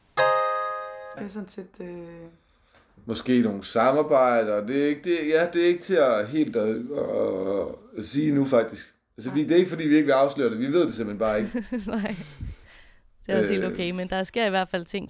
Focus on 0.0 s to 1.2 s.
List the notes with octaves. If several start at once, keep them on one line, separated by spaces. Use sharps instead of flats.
G#4 C5 D#5 A#5